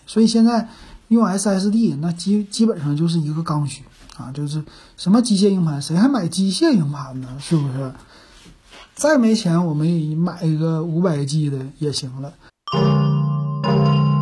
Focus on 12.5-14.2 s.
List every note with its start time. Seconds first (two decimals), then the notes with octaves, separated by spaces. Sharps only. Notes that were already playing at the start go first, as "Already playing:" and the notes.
12.67 D6
12.72 D3 F3 G#3 C6
13.64 D3 F3 G#3 C6
13.85 C6